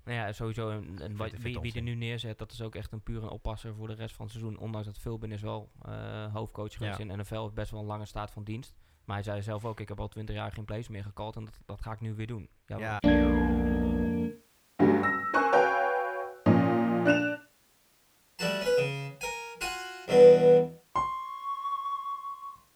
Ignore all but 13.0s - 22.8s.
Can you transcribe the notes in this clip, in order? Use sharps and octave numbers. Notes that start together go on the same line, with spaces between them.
B1 F2 G#2 D3 A#3 D4 G#6
D2 G2 D3 F#3 G3
E6 A#6
A#4 C5 G#5 C#6 F#6
F#4 B4 C#5 F5 G5 G#5
A#2 F3 C#4 D#4
D4 F#6 E7 F7
G3 A3 F#4 A5
C#4 B4
C#3
A#4 G#5
F4 F#4 F#5 G#5
E2 G2 B2 B3
C6 C#6